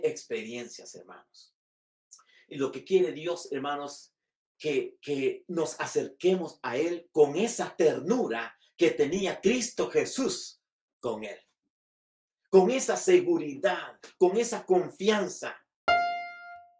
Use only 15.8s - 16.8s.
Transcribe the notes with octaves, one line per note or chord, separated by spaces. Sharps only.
F5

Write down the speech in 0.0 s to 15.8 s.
experiencias, hermanos. Y lo que quiere Dios, hermanos, que, que nos acerquemos a Él con esa ternura que tenía Cristo Jesús con Él. Con esa seguridad, con esa confianza.